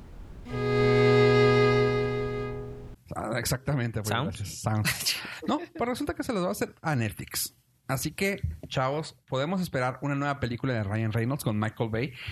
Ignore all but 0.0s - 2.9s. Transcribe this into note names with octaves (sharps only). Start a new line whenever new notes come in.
B2 G#4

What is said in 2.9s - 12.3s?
Ah, exactamente. pues, Sound. Sound. No, pero resulta que se los va a hacer a Netflix. Así que, chavos, podemos esperar una nueva película de Ryan Reynolds con Michael Bay.